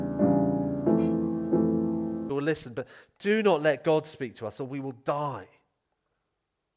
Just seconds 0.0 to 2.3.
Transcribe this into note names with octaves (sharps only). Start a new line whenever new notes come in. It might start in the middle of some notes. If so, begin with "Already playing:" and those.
Already playing: E2 C#3 G3 D4
E2 C#3 G3 D4
F2 E3 A3
F2 E3 A3